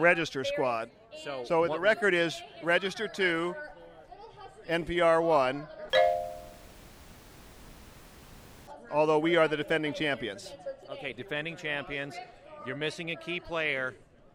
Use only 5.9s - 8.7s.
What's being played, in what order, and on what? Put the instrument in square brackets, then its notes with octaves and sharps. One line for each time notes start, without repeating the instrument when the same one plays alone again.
[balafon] C5 D#5 F5